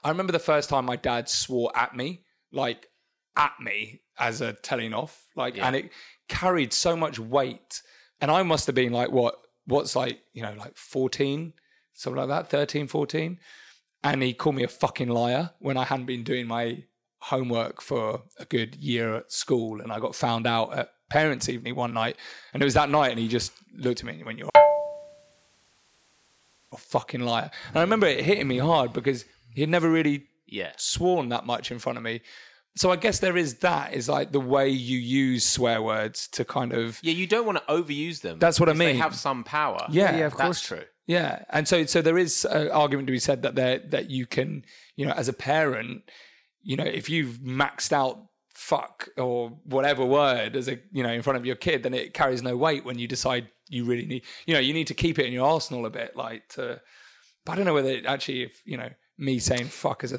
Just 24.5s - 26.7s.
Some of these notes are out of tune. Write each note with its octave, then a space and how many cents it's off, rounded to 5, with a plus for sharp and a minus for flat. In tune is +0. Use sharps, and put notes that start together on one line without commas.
D5 +5 A5 +0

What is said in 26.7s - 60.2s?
a fucking liar," and I remember it hitting me hard because he had never really Yeah. sworn that much in front of me. So I guess there is that is like the way you use swear words to kind of Yeah, you don't want to overuse them. That's what I because They have some power. Yeah, yeah, of that's course. true. Yeah, and so so there is an argument to be said that there that you can, you know, as a parent, you know, if you've maxed out fuck or whatever word as a you know in front of your kid, then it carries no weight when you decide you really need, you know, you need to keep it in your arsenal a bit, like to. But I don't know whether it actually, if you know, me saying fuck as a